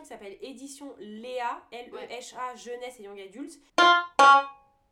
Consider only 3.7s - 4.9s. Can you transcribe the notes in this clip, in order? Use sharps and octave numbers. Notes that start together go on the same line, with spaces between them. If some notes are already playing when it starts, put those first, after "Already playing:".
F4
C#4